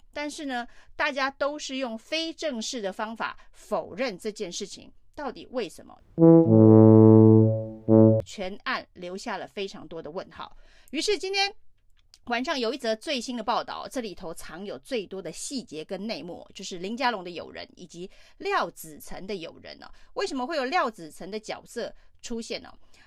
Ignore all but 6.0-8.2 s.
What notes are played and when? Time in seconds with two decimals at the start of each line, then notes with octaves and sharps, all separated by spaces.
6.20 E3
6.47 A2
7.88 A2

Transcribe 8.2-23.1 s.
全案留下了非常多的问号。于是今天晚上有一则最新的报道，这里头藏有最多的细节跟内幕，就是林佳龙的友人以及廖子成的友人呢？为什么会有廖子成的角色出现呢？